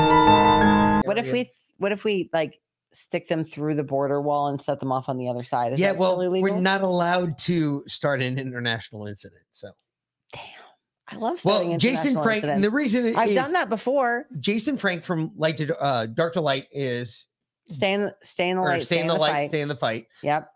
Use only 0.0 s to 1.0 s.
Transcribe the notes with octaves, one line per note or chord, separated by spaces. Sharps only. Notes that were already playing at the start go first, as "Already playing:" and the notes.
Already playing: D#3 A5
B5
G#2 A5
A5
G#3 G#6